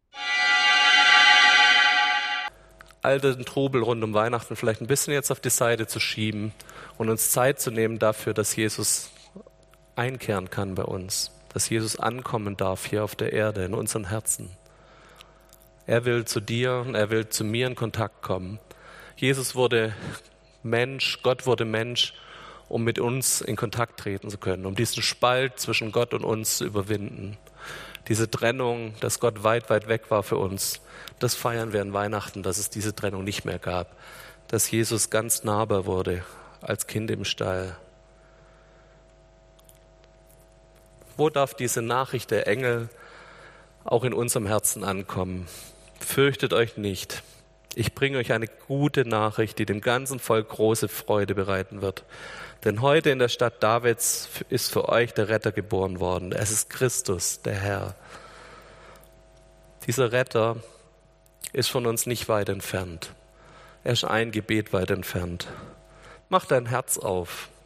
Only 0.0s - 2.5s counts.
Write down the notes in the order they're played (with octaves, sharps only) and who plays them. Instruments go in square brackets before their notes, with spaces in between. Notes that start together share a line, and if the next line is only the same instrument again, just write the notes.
[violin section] F#5 G#5 D6 F6 G6 B6